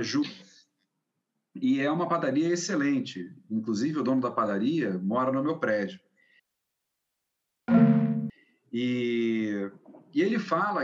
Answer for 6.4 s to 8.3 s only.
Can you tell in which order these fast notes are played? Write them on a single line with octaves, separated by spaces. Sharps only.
A#3 F3 A3 D3